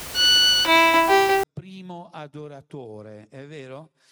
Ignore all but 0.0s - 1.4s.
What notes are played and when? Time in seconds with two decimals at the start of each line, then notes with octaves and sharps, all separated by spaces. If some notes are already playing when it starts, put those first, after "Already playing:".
0.16 F#6
0.67 E4
1.09 G4